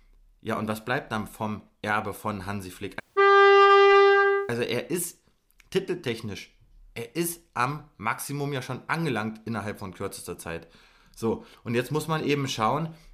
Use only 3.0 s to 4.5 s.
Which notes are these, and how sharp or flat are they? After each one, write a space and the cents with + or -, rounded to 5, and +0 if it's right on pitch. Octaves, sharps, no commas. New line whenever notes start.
G4 +25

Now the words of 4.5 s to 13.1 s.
Also er ist titeltechnisch, er ist am Maximum ja schon angelangt innerhalb von kürzester Zeit. So, und jetzt muss man eben schauen,